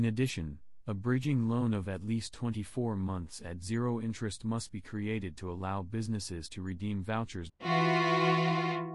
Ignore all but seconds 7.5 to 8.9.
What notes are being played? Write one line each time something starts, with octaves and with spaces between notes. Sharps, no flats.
E3 F4 F#4